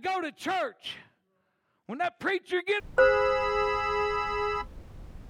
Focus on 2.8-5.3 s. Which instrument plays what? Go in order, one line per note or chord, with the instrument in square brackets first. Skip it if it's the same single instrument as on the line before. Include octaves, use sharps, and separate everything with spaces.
[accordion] G#4 B5 E6 [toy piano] C5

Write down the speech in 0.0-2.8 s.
go to church. When that preacher get